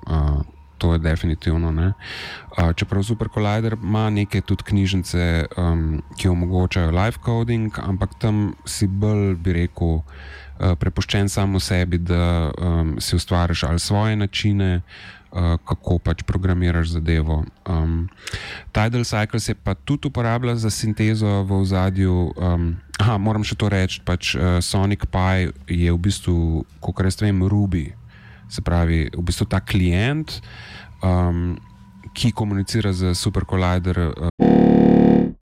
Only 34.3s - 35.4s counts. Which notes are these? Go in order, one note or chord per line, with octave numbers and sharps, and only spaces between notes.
D1